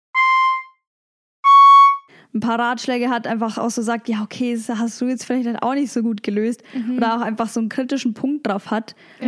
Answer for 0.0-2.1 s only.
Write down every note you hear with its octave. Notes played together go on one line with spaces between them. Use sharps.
C6
C#6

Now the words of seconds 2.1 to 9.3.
ein paar Ratschläge hat, einfach auch so sagt, ja, okay, das hast du jetzt vielleicht halt auch nicht so gut gelöst. Oder auch einfach so einen kritischen Punkt drauf hat, Mhm.